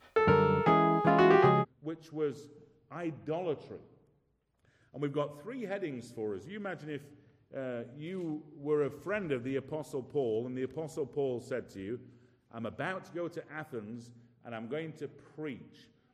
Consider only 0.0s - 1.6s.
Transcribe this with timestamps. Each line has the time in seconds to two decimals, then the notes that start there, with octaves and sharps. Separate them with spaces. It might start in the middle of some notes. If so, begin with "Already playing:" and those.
0.16 A4
0.27 F#2 D3 G3 A#4
0.66 E3 G#3 C#4 E4 G#4
1.04 E3 G#3 C#4 E4 F4
1.18 F#4
1.30 G4
1.42 C#3 F3 G#3 G#4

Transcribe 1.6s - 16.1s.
which was idolatry. And we've got three headings for us. You imagine if uh, you were a friend of the Apostle Paul, and the Apostle Paul said to you, I'm about to go to Athens and I'm going to preach.